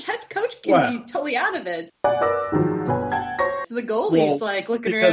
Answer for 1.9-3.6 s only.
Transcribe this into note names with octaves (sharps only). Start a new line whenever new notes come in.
D5 F#5 G#5 F#6
A#4 B4 D5 D6 E6 A#6
G#2 D#3 F3 F#3
G1 B4 C#5 G#5
F#5 G5 A5 G#6
C5 C#5 C#6 A#6